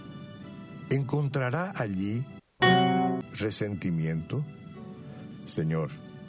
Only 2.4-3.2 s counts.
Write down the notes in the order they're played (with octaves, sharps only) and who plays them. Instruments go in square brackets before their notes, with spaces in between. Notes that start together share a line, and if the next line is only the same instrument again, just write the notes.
[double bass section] C3 F#3 [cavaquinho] F#4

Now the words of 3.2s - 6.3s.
resentimiento? Señor,